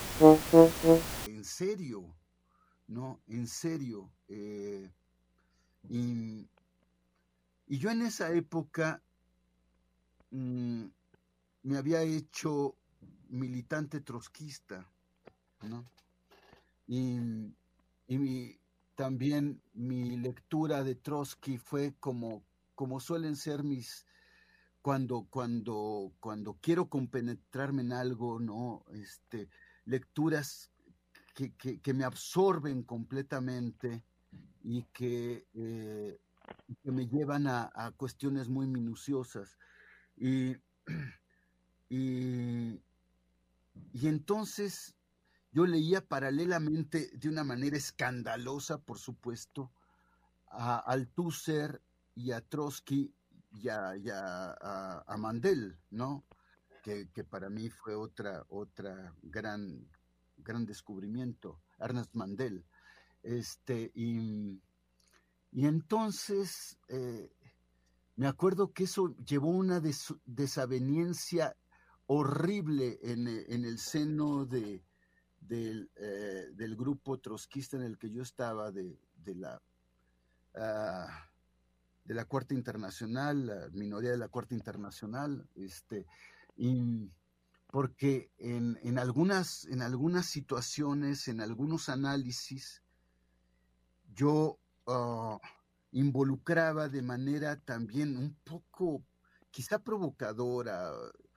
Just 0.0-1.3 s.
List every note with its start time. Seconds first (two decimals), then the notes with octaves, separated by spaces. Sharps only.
0.22 D#3
0.53 E3
0.84 E3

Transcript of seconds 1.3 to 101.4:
en serio, ¿no? En serio. Eh, y, y, yo en esa época mmm, me había hecho militante trotskista, ¿no? Y, y mi, también mi lectura de Trotsky fue como, como suelen ser mis, cuando, cuando, cuando quiero compenetrarme en algo, ¿no? Este, lecturas que, que, que me absorben completamente y que, eh, me llevan a, a, cuestiones muy minuciosas. Y y, y entonces yo leía paralelamente, de una manera escandalosa, por supuesto, a Althusser y a Trotsky y a, a, Mandel, ¿no? Que, que, para mí fue otra, otra gran, gran descubrimiento, Ernest Mandel. Este, y, y entonces eh, me acuerdo que eso llevó una des, desaveniencia horrible en, en el seno de, del, eh, del, grupo trotskista en el que yo estaba, de, de la, uh, de la Cuarta Internacional, la minoría de la Cuarta Internacional, este, y porque en, en, algunas, en algunas situaciones, en algunos análisis, yo uh, involucraba de manera también un poco, quizá provocadora,